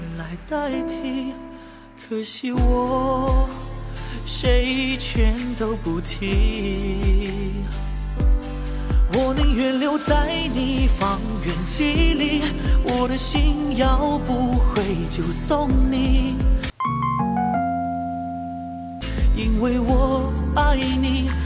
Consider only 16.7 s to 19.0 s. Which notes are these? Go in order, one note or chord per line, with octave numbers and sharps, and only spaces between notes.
C6
C2 C3 D#3 A#3 C#6
C6
D#2 C#3 F#3 A#3 G#5
F#5
F#2 F3 C4 F5